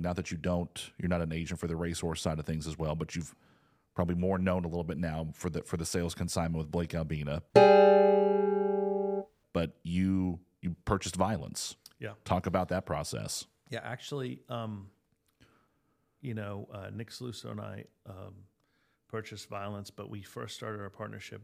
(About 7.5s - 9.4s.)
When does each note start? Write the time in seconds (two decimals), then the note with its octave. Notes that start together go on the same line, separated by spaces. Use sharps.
7.56 G3 G#4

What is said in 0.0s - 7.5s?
Not that you don't, you're not an agent for the racehorse side of things as well, but you've probably more known a little bit now for the for the sales consignment with Blake Albina.